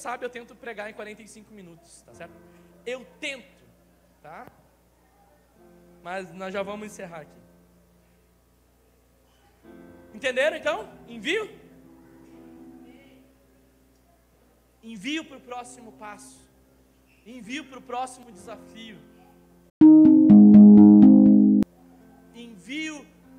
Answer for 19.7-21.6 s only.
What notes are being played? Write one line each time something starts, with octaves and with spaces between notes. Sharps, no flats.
D#4
C4
G#3
G#3
D#4
C4
G#3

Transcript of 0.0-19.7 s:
sabe, eu tento pregar em 45 minutos, tá certo? Eu tento, tá? Mas nós já vamos encerrar aqui. Entenderam então? Envio? Envio para o próximo passo envio para o próximo desafio,